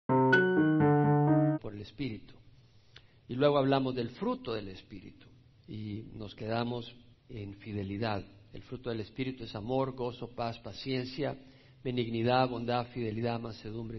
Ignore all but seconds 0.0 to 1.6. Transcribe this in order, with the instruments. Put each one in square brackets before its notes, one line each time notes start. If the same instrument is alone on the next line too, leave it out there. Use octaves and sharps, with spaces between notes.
[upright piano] C3
F#3 F#6
D#3
D3
D3
D#4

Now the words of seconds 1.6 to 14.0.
por el Espíritu. Y luego hablamos del fruto del Espíritu y nos quedamos en fidelidad. El fruto del Espíritu es amor, gozo, paz, paciencia, benignidad, bondad, fidelidad, mansedumbre